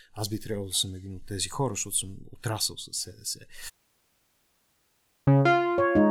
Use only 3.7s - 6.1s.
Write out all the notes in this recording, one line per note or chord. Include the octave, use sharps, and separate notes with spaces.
C#3
F4
C#5
G#3 D#4